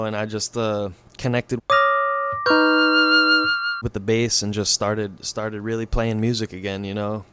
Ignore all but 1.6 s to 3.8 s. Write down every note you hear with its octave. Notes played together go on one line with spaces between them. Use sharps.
C#5 D6 D#6 F6 A#6
D#4 B4 C#6 F6 G6